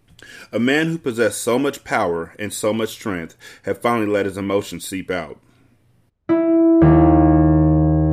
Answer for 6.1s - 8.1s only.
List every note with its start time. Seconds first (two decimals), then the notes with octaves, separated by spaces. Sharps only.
6.29 E4
6.81 D#2